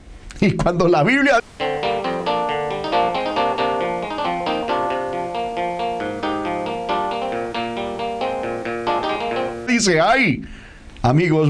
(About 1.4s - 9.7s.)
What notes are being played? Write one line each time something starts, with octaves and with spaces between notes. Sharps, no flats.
D3 C4
G3 A#3
F2 C4
A#3 D4
D3
G3
D#4
F3 A#3 D4
G#3 C4
D#4
C3 A#3 D4
C3 A#3 D4
F3
G#3
D#4
D4
F3 C4
A#3 C4 D#4
C3 D4 F4
C3
F3
A#3
F3
A#3
G#2
G#2 D#4 G4
F3
A#3
G3 D4 F4
A#3
C4
A#2
A#2 A#3
G3
A#3
G#3 C4
A#2
A#2
G#3 D4 F4
D#4 G4
G#3
A#3
A#2 C4